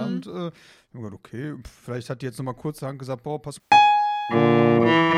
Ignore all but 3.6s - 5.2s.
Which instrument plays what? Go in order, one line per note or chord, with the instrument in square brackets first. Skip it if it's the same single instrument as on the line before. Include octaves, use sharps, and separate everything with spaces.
[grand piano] G#5
[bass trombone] A#2 [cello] D3
[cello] E3